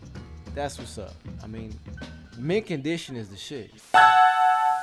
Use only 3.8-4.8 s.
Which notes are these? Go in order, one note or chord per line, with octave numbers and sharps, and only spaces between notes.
F#5 A5 E6 F#6 G#6